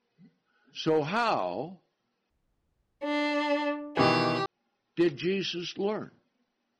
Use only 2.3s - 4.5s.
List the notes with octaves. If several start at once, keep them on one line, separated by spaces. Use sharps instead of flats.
D4
B2 D#3 E3 G4